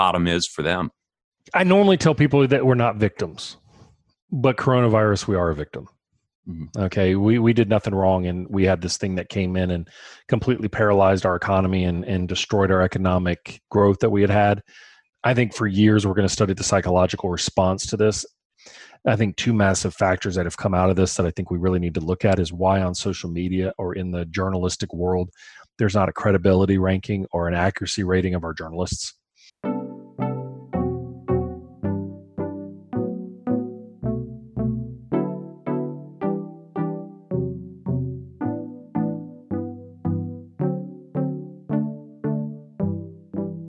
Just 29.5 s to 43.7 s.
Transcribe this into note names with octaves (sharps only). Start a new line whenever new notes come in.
C3 G3 B3 D4 A4
C3 G3 B3 D4 A4
E2 B2 F#3 C4 F#4
E2 B2 F#3 C4 F#4
G2 E3 G3 D4
G2 E3 G3 D4
A2 F#3 B3
A2 F#3 B3
C2 B2 A3
C2 B2 A3
D3 F#3 B3 E4 A4
D3 F#3 B3 E4 A4
E3 G3 D4 G4
E3 G3 D4 G4
E2 C3 F#3
E2 C3 F#3
A2 E3 B3 D4
A2 E3 B3 D4
G2 E3 B3
G2 E3 B3
D3 F#3 C4
D3 F#3 C4
D3 A3 D4
D3 A3 D4
G2 E3 G3
G2 E3 G3